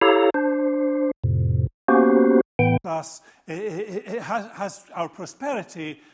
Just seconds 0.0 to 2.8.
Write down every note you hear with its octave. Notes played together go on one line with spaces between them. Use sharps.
E4 G4 A4 C#5 F5 A#5
D4 C5
F2 A2 C3
A#3 B3 C#4 F#4 G4 C5
A2 E3 B3 G5